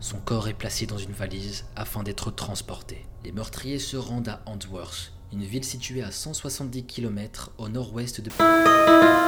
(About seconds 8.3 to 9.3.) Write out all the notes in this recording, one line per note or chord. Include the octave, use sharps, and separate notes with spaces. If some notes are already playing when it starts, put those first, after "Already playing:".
E4
D#5
E4
F4